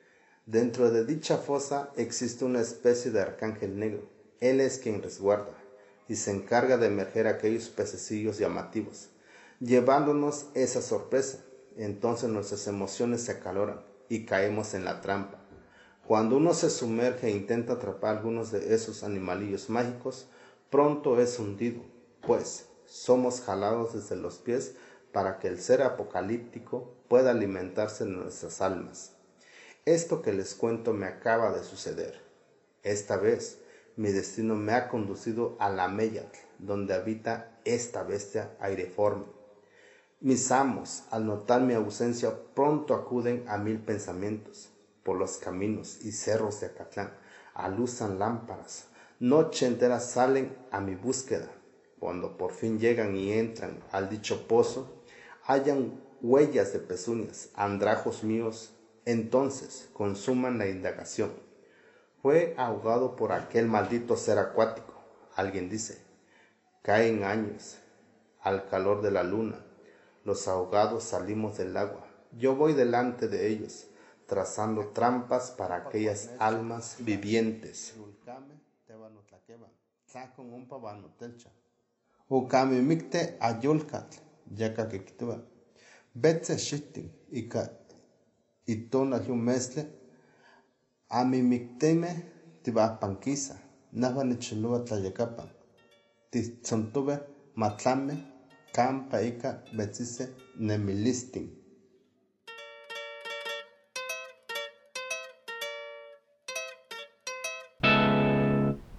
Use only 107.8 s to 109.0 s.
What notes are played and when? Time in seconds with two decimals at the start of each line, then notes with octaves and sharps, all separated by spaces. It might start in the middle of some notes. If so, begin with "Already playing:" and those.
107.83 C#2 G#3 B3 A4 E5 A5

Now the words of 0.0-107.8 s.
Dentro de dicha fosa existe una especie de arcángel negro. Él es quien resguarda y se encarga de emerger aquellos pececillos llamativos, llevándonos esa sorpresa. Entonces nuestras emociones se acaloran y caemos en la trampa. Cuando uno se sumerge e intenta atrapar algunos de esos animalillos mágicos, pronto es hundido, pues somos jalados desde los pies para que el ser apocalíptico pueda alimentarse de nuestras almas. Esto que les cuento me acaba de suceder. Esta vez mi destino me ha conducido a la Meyat, donde habita esta bestia aireforme. Mis amos, al notar mi ausencia, pronto acuden a mil pensamientos. Por los caminos y cerros de Acatlán aluzan lámparas. Noche entera salen a mi búsqueda. Cuando por fin llegan y entran al dicho pozo, hallan huellas de pezuñas, andrajos míos entonces consuman la indagación. Fue ahogado por aquel maldito ser acuático. Alguien dice, caen años al calor de la luna. Los ahogados salimos del agua. Yo voy delante de ellos, trazando trampas para aquellas almas vivientes. Ukame mikte ayulkat, yaka que Betze shitting, itona mesle amimicteme tibapanquisa nahua necholua tlayakapan titzontobe matlame campa ika betzise nemilistin